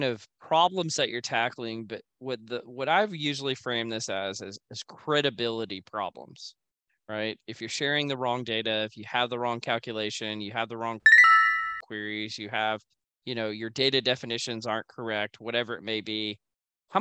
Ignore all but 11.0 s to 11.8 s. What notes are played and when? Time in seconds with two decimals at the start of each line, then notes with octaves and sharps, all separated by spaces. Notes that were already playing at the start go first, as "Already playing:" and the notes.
11.06 A6
11.12 A#6
11.18 B6
11.24 E6